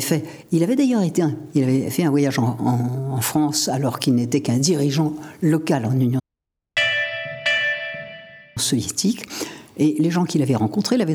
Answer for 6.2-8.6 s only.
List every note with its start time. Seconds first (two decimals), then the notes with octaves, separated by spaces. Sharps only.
6.77 D5 E5
7.46 D5 E5